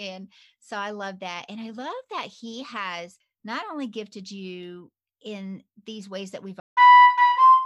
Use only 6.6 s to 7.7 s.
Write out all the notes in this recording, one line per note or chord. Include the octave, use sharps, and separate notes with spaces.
B5
B5
C6